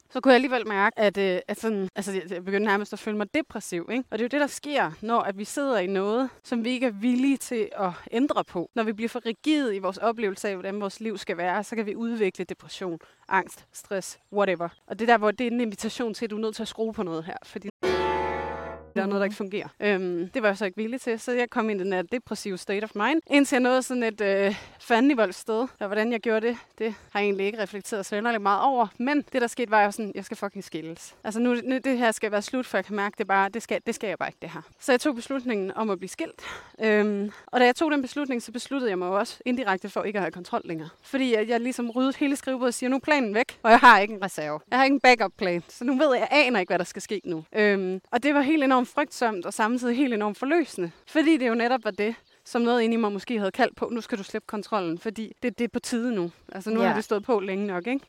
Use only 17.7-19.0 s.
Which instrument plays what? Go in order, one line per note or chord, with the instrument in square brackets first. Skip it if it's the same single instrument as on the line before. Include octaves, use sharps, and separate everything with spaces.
[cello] D#2 B3 [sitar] E3 F3 A3 [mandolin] D4 A5 [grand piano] F#4